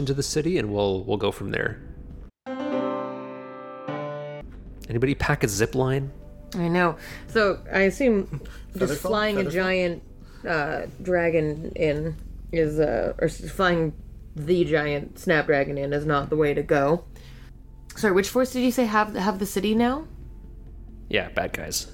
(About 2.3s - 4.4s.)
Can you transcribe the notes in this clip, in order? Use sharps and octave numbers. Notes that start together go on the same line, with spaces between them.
C4
D4
C3 C4
D3 D4